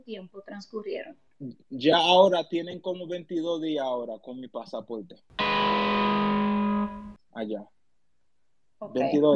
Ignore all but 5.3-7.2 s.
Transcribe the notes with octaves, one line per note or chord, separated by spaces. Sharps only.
G#3 B4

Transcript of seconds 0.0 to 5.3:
tiempo transcurrieron? Ya ahora tienen como 22 días ahora con mi pasaporte